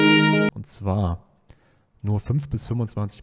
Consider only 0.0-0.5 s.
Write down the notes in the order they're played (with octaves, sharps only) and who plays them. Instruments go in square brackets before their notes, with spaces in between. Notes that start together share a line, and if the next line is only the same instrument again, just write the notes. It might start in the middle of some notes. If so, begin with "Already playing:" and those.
Already playing: [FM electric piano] D#3 G#3 D#4 [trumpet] A#4
[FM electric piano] G#3